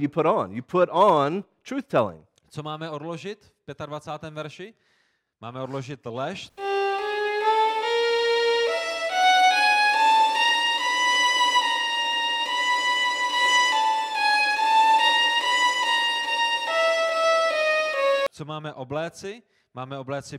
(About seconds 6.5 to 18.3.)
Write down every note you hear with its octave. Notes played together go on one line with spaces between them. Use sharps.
G4
G#4
A4
A#4
E5
F#5
G#5
A5
A#5
B5
A#5
B5
B5
A5
G#5
A5
A#5
B5
A#5
A#5
E5
E5
D#5
C#5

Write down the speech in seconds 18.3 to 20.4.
co máme obléci? Máme obléci